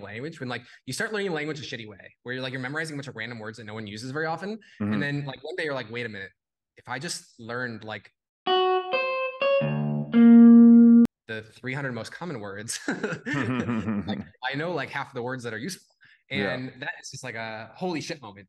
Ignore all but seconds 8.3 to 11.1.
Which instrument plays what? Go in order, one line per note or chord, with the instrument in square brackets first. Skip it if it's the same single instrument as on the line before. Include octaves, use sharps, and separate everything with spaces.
[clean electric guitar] F#4
C5
C#5
D2
A#3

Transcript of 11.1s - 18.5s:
the 300 most common words, like I know like half the words that are useful. Yeah. And that is just like a holy shit moment.